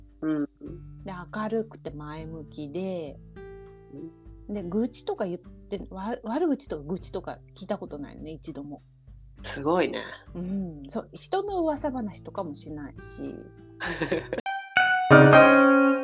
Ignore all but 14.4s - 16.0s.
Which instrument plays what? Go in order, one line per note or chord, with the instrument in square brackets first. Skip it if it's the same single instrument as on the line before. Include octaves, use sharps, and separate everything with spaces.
[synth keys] G5
[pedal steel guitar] F#5
[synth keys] C#3 C4 [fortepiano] D#4 D5 F6
[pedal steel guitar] C#4 [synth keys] C5 G5 [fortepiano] D#5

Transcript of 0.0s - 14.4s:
うん。で明るくて前向きで、で愚痴とか言ってわ悪口とか愚痴とか聞いたことないのね一度も。すごいね。うん、そう人の噂話とかもしないし。